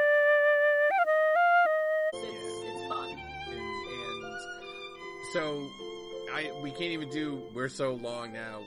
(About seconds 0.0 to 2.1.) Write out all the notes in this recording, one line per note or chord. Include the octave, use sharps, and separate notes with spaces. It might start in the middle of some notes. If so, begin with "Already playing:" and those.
Already playing: D5
G5
F5
D#5
F5
D#5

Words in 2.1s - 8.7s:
It's it's fun. and, and so I we can't even do we're so long now.